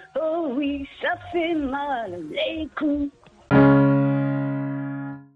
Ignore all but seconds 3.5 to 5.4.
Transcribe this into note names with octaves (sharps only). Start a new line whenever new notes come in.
C#3 G#3 C#4